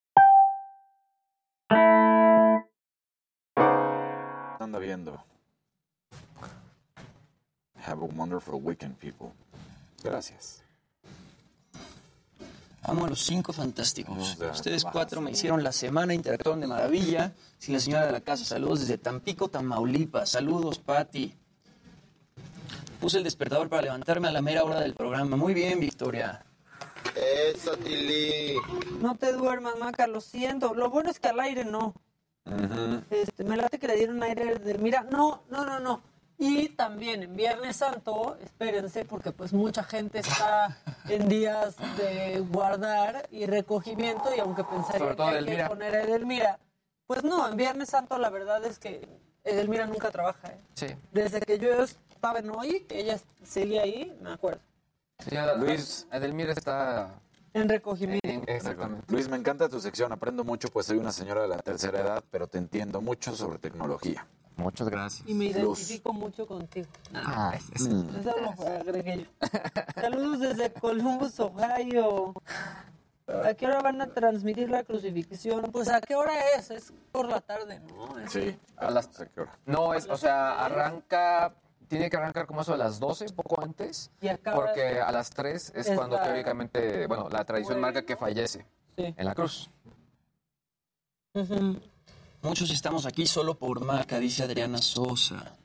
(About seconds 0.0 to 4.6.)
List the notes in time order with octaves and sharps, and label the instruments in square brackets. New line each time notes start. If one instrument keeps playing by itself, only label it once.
[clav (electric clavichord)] G5
[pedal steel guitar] A3 E4
[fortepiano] C#3 B3 D#4 C5 F#5 D6